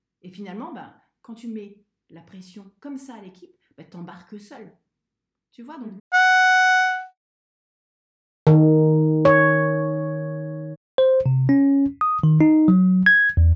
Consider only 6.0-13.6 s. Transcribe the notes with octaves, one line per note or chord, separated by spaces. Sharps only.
F#5
D#3
C#5
C5
C3
C#4
D#6
D#3
D#4
F#3
G#6
E2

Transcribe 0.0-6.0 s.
Et finalement, ben, quand tu mets la pression comme ça à l'équipe, ben, t'embarques seul. Tu vois, donc mhm.